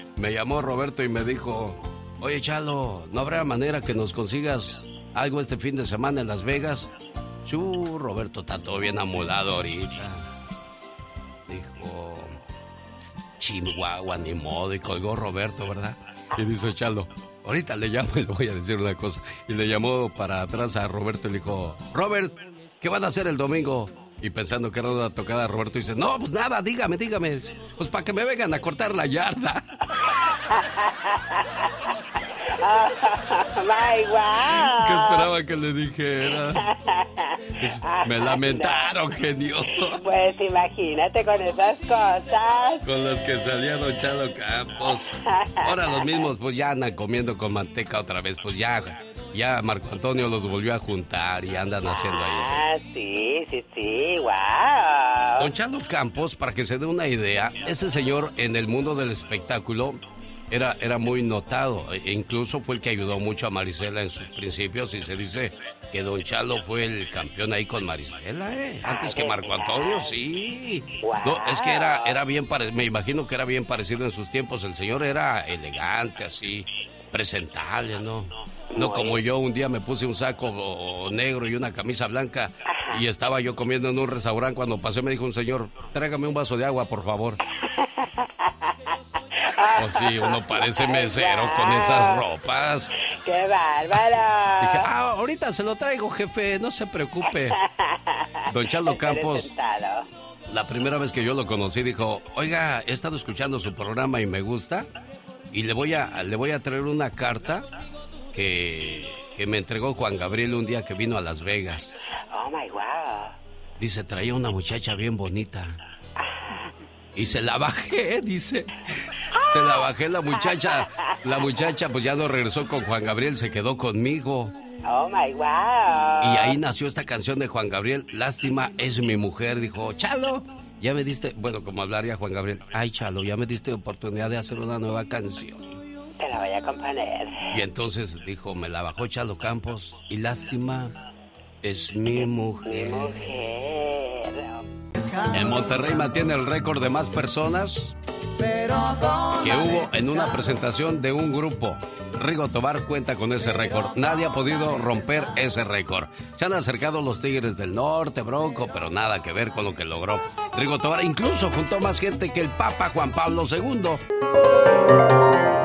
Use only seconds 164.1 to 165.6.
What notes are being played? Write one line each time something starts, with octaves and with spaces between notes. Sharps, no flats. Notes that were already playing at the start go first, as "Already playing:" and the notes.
Already playing: G#4
C#4
C#5
C#4 C5
C5
G3 A#4
C3 C#5
F5
C3 G5
A#5
F3
D#5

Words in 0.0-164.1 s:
me llamó Roberto y me dijo, oye, Chalo, ¿no habrá manera que nos consigas algo este fin de semana en Las Vegas? Chu, Roberto está todo bien amolado ahorita. Chihuahua, ni modo, y colgó Roberto, ¿verdad? Y dice Chalo, ahorita le llamo y le voy a decir una cosa. Y le llamó para atrás a Roberto y le dijo, Robert, ¿qué van a hacer el domingo? Y pensando que era una tocada, Roberto dice, no, pues nada, dígame, dígame. Pues para que me vengan a cortar la yarda. my wow. ¿Qué esperaba que le dijera? Me lamentaron, genio. Pues imagínate con esas cosas. Con las que salía Don Chalo Campos. Ahora los mismos, pues ya andan comiendo con manteca otra vez. Pues ya, ya Marco Antonio los volvió a juntar y andan haciendo ahí. Ah, sí, sí, sí, wow. Don Chalo Campos, para que se dé una idea, ese señor en el mundo del espectáculo era, era muy notado. E incluso fue el que ayudó mucho a Marisela en sus principios y se dice que Don Chalo fue el campeón ahí con Marisela, ¿eh? Antes que Marco Antonio, sí. No, es que era, era bien parecido, me imagino que era bien parecido en sus tiempos. El señor era elegante, así, presentable, ¿no? No como yo, un día me puse un saco negro y una camisa blanca y estaba yo comiendo en un restaurante. Cuando pasé me dijo un señor, tráigame un vaso de agua, por favor. O sí, uno parece mesero con esas ropas. ¡Qué bárbaro! Dije, ah, ahorita se lo traigo, jefe, no se preocupe. Don Charlo Campos, la primera vez que yo lo conocí, dijo, oiga, he estado escuchando su programa y me gusta. Y le voy a, le voy a traer una carta que, que me entregó Juan Gabriel un día que vino a Las Vegas. Oh my wow. Dice, traía una muchacha bien bonita. Y se la bajé, dice. Se la bajé la muchacha. La muchacha pues ya no regresó con Juan Gabriel, se quedó conmigo. Oh my wow. Y ahí nació esta canción de Juan Gabriel, Lástima es mi mujer. Dijo, Chalo, ya me diste, bueno, como hablaría Juan Gabriel, ay Chalo, ya me diste oportunidad de hacer una nueva canción. Te la voy a componer. Y entonces dijo, me la bajó Chalo Campos y Lástima es mi mujer. En Monterrey mantiene el récord de más personas que hubo en una presentación de un grupo. Rigo Tobar cuenta con ese récord. Nadie ha podido romper ese récord. Se han acercado los Tigres del Norte, Bronco, pero nada que ver con lo que logró. Rigo Tobar incluso juntó más gente que el Papa Juan Pablo II.